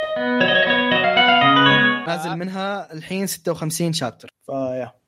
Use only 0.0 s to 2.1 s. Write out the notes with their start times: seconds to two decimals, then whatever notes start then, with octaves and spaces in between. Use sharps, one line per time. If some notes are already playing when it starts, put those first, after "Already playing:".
Already playing: D#5
0.16 B3
0.41 F#3 C#5
0.48 D#5
0.55 C#5
0.63 D#5
0.67 B3 C#5
0.92 F#3 D#5
1.04 F5
1.16 B3 F#5
1.28 F5
1.41 C#3 D#5
1.56 B4
1.66 G#3 B3 C#5